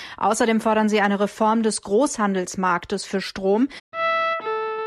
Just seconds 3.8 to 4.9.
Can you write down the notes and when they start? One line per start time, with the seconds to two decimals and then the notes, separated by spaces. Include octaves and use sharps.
3.95 E5
4.43 A4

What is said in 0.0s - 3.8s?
Außerdem fordern sie eine Reform des Großhandelsmarktes für Strom.